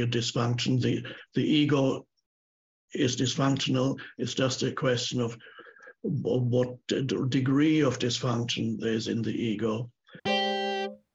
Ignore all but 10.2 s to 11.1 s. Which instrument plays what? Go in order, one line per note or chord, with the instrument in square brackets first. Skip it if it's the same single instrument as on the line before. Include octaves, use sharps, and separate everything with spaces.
[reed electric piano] G#3 C5 D5 [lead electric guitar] G4